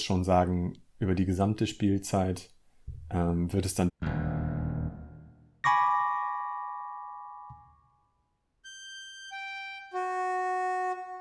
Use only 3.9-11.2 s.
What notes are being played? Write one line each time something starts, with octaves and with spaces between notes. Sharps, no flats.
D#1 D2
G#5 B5 C#6 D6 A#6
G6
G5
F#4